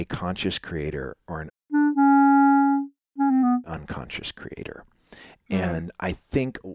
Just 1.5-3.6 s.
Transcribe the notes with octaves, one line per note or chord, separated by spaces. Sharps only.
D4
C#4
C#4
C4
B3